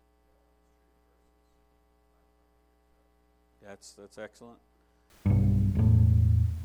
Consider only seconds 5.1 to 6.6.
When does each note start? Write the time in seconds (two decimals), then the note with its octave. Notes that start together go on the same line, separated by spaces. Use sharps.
5.26 B1 G2
5.75 E1 A2